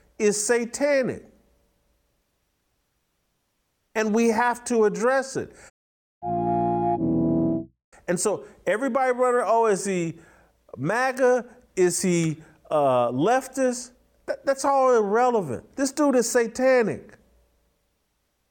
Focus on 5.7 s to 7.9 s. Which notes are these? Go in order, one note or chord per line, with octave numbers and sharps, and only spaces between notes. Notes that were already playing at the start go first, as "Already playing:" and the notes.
A#1 F4 F5 G#5
B1 E2 C3 G3 C#4 E4